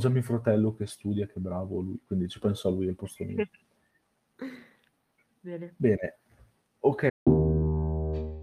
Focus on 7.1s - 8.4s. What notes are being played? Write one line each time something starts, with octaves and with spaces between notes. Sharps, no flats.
D#2